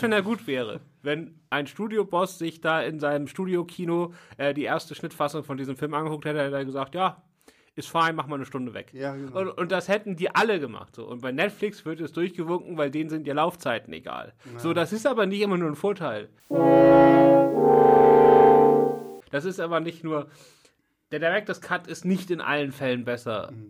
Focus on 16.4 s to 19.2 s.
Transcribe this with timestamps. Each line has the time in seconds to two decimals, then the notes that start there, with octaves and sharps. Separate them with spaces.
16.53 C#3 E3 C#4
17.52 D3 A#3 C4 D4 G4 G#4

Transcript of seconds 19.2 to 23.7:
Das ist aber nicht nur, der Director's Cut ist nicht in allen Fällen besser, mhm.